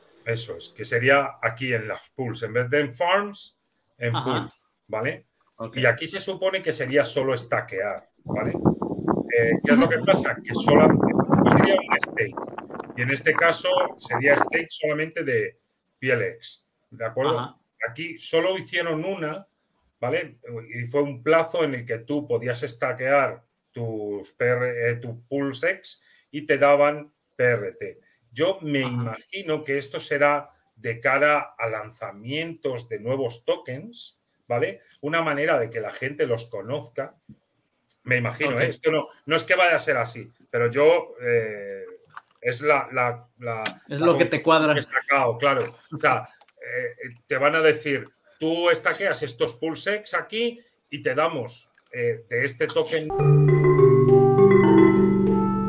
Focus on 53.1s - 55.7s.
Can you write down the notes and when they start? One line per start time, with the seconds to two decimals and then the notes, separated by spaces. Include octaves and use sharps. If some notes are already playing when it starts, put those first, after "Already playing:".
Already playing: G4
53.19 D3 A4
53.48 D4 F#4
53.64 F#4
53.78 B2 G4
54.08 G4
54.38 G3 G4
54.51 F#4
54.63 E4 A4
54.78 F#4
54.96 G3
55.27 A4